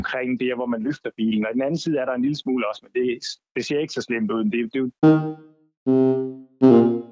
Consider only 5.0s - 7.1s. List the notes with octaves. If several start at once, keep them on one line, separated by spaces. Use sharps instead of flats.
D#3
C3
C3
A#2